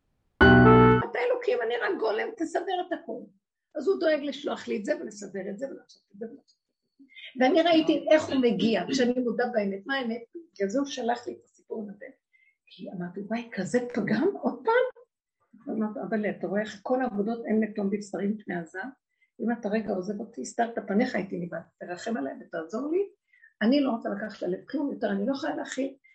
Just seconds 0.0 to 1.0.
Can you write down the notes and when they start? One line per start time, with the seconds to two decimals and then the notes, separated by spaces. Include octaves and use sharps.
0.41 B1 G4 F#6
0.65 A4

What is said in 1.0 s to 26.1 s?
אתה אלוקים, אני רק גולם, תסדר את הכול. אז הוא דואג לשלוח לי את זה ולסדר את זה ולעשות את זה. ואני ראיתי איך הוא מגיע, כשאני מודה באמת, מה האמת? בגלל זה הוא שלח לי את הסיפור הזה. כי אמרתי, וואי, כזה פגם? עוד פעם? אמרתי, אבל אתה רואה איך כל העבודות אין לתום בבשרים פני הזעם? אם אתה רגע עוזב אותי, הסתרת פניך איתי ניבד, תרחם עליי ותעזור לי. אני לא רוצה לקחת ללב כלום יותר, אני לא יכולה להכיל,